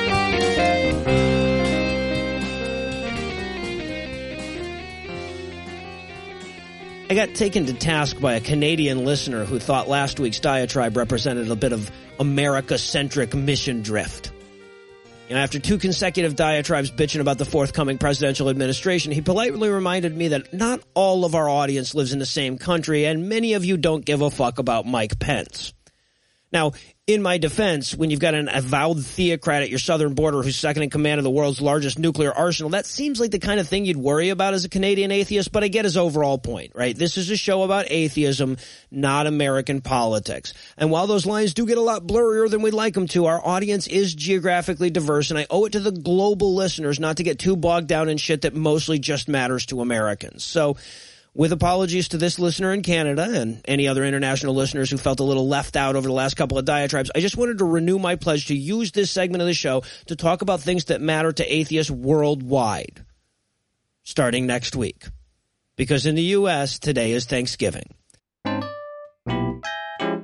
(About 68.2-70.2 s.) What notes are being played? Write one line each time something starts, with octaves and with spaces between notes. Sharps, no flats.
G#2 C4 C#4 D#4 C5 A5
D5
B1 A#2 B3 E4 G4 B5
E5 G#5 G6 A#6
F3 G#3 C#4 E4 G4